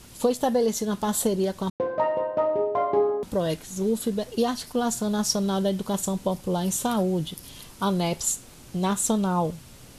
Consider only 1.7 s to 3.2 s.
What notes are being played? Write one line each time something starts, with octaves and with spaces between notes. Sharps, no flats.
C5
D#5 A#5
C5
D#5 A#5
G#4
D5 F5 C6
G#4